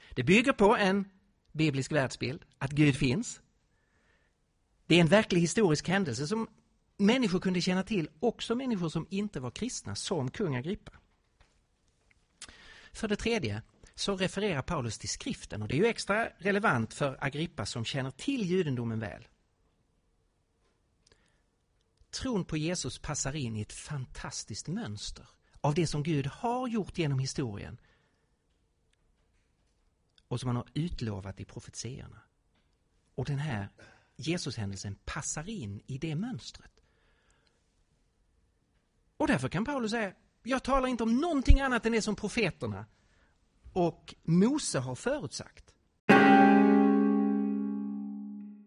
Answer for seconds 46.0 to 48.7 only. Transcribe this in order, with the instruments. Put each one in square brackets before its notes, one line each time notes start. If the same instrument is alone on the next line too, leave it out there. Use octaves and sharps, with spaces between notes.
[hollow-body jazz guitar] G#3 C#4 G4